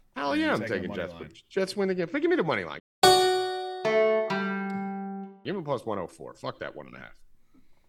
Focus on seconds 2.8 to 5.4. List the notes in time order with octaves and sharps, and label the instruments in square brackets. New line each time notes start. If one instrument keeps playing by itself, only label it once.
[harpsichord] F#4 [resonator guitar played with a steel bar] D5
[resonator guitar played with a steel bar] A3
G3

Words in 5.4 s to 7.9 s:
Give me plus 104. Fuck that one and a half.